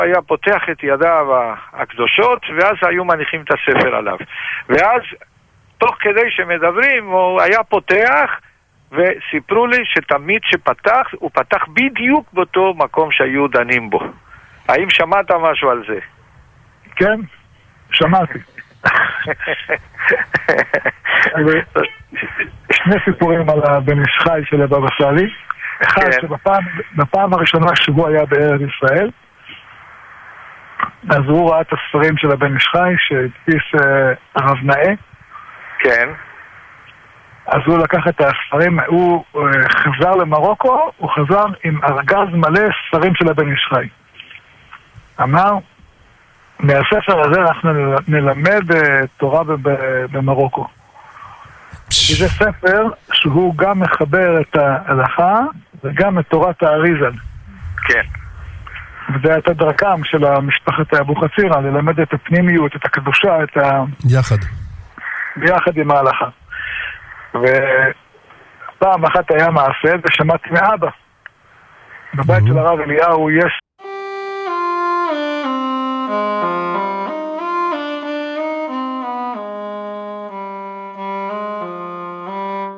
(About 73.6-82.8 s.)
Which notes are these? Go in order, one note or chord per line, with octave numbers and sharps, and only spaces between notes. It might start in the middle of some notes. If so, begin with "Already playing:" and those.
G4
F4
D4
C4
G#3
F3
G3
D#4
F4
D4
D4
D#4
C4
B3
G#3
G3
G3
G#3
F3
G3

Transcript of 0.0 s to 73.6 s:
היה פותח את ידיו הקדושות ואז היו מניחים את הספר עליו. ואז תוך כדי שמדברים הוא היה פותח וסיפרו לי שתמיד שפתח, הוא פתח בדיוק באותו מקום שהיו דנים בו. האם שמעת משהו על זה? כן, שמעתי. שני סיפורים על הבן איש חי של הבבא סאלי. אחד, כן. שבפעם הראשונה שהוא היה בארץ ישראל, אז הוא ראה את הספרים של הבן איש חי שהדפיס אה, הרב נאה. כן. אז הוא לקח את הספרים, הוא אה, חזר למרוקו, הוא חזר עם ארגז מלא ספרים של הבן איש חי. אמר, מהספר הזה אנחנו נלמד אה, תורה במרוקו. כי זה ספר שהוא גם מחבר את ההלכה וגם את תורת האריזל. כן. וזה הייתה דרכם של משפחת אבוחצירא, ללמד את הפנימיות, את הקדושה, את ה... יחד. ביחד עם ההלכה. ופעם אחת היה מעשה ושמעתי מאבא. בבית של הרב אליהו יש